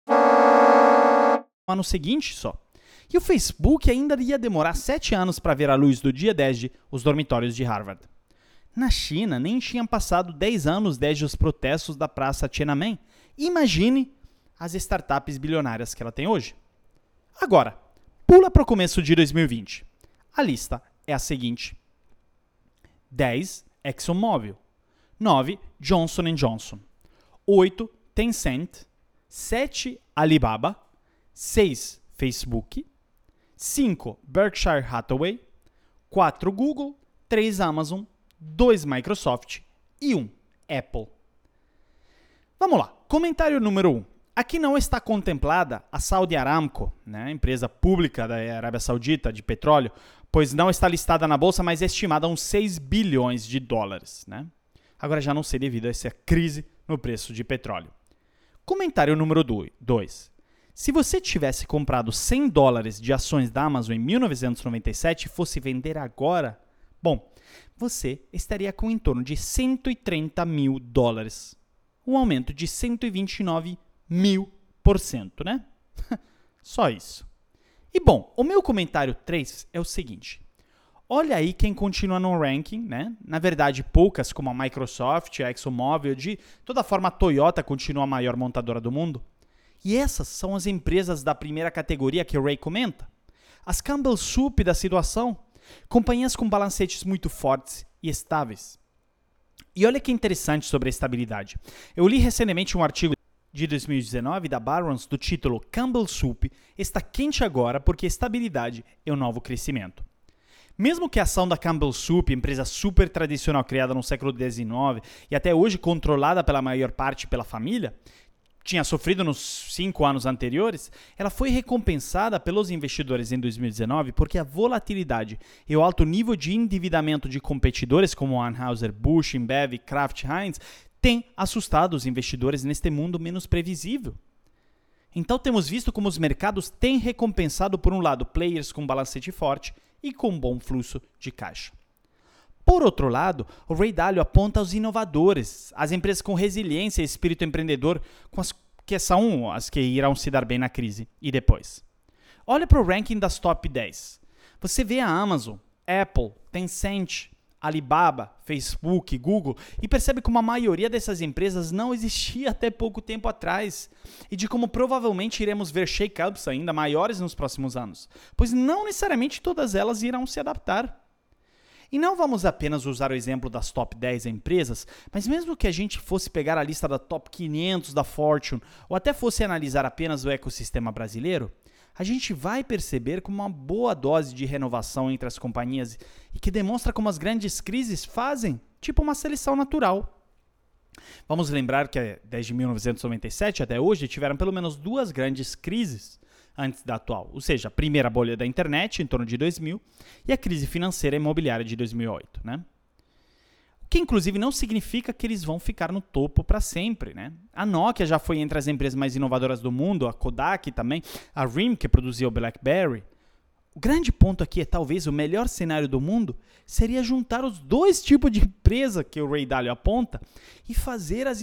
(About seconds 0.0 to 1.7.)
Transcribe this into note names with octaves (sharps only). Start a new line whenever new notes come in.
A#3 B3 C#4 D4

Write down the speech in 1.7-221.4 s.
ano seguinte só. E o Facebook ainda ia demorar sete anos para ver a luz do dia desde os dormitórios de Harvard. Na China, nem tinham passado 10 anos desde os protestos da Praça Tiananmen. Imagine as startups bilionárias que ela tem hoje. Agora, pula para o começo de 2020. A lista é a seguinte: 10 ExxonMobil, 9 Johnson Johnson, 8 Tencent, 7 Alibaba, 6 Facebook, 5 Berkshire Hathaway, 4 Google, 3 Amazon, 2 Microsoft e 1 Apple. Vamos lá, comentário número 1. Aqui não está contemplada a Saudi Aramco, né, empresa pública da Arábia Saudita de petróleo, pois não está listada na bolsa, mas é estimada a uns 6 bilhões de dólares. Né? Agora já não sei devido a essa crise no preço de petróleo. Comentário número 2. Se você tivesse comprado 100 dólares de ações da Amazon em 1997 e fosse vender agora, bom, você estaria com em torno de 130 mil dólares. Um aumento de 129 mil por cento, né? Só isso. E bom, o meu comentário 3 é o seguinte. Olha aí quem continua no ranking, né? Na verdade, poucas, como a Microsoft, a ExxonMobil, de toda forma a Toyota continua a maior montadora do mundo. E essas são as empresas da primeira categoria que o Ray comenta. As Campbell Soup da situação, companhias com balancetes muito fortes e estáveis. E olha que interessante sobre a estabilidade. Eu li recentemente um artigo de 2019 da Barron's do título Campbell Soup está quente agora porque estabilidade é o novo crescimento. Mesmo que a ação da Campbell Soup, empresa super tradicional criada no século XIX e até hoje controlada pela maior parte pela família, tinha sofrido nos cinco anos anteriores, ela foi recompensada pelos investidores em 2019 porque a volatilidade e o alto nível de endividamento de competidores como Anheuser-Busch, Embev e Kraft Heinz tem assustado os investidores neste mundo menos previsível. Então temos visto como os mercados têm recompensado, por um lado, players com balancete forte e com bom fluxo de caixa. Por outro lado, o Ray Dalio aponta os inovadores, as empresas com resiliência e espírito empreendedor, com as que são as que irão se dar bem na crise e depois. Olha para o ranking das top 10. Você vê a Amazon, Apple, Tencent, Alibaba, Facebook, Google e percebe como a maioria dessas empresas não existia até pouco tempo atrás e de como provavelmente iremos ver shake-ups ainda maiores nos próximos anos, pois não necessariamente todas elas irão se adaptar. E não vamos apenas usar o exemplo das top 10 empresas, mas mesmo que a gente fosse pegar a lista da top 500 da Fortune ou até fosse analisar apenas o ecossistema brasileiro, a gente vai perceber como uma boa dose de renovação entre as companhias e que demonstra como as grandes crises fazem, tipo uma seleção natural. Vamos lembrar que desde 1997 até hoje tiveram pelo menos duas grandes crises antes da atual, ou seja, a primeira bolha da internet em torno de 2000 e a crise financeira e imobiliária de 2008, né? que inclusive não significa que eles vão ficar no topo para sempre, né? A Nokia já foi entre as empresas mais inovadoras do mundo, a Kodak também, a RIM que produzia o BlackBerry. O grande ponto aqui é talvez o melhor cenário do mundo seria juntar os dois tipos de empresa que o Ray Dalio aponta e fazer as